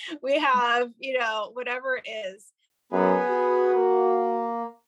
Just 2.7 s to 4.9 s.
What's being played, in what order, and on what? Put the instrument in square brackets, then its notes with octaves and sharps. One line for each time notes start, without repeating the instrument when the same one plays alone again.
[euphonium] F#2 [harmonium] B3 G#4 B4
[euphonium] F#4
[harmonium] A#3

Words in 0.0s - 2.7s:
we have, you know, whatever it is